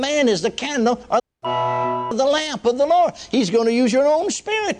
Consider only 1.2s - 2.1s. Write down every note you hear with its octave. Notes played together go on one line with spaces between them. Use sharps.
B2 E5 B5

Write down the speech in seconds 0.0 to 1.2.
man is the candle or